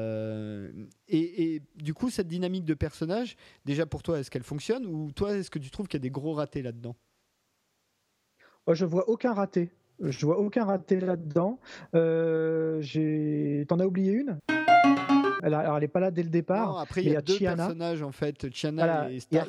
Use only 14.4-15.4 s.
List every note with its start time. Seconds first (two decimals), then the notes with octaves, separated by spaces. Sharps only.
14.49 D#4
14.68 F5
14.84 C#4
14.97 F#3
15.09 C#4
15.24 G4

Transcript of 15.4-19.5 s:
Elle, elle est pas là dès le départ. après, il y, a deux personnages en fait, Chiana et Stark.